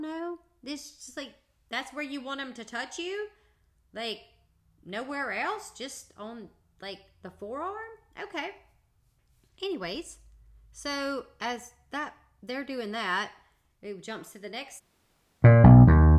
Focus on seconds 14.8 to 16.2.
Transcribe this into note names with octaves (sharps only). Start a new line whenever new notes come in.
A#2
B1
D#2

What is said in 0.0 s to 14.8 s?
know. This just like, that's where you want him to touch you? Like, nowhere else? Just on like the forearm? Okay. Anyways, so as that, they're doing that, it jumps to the next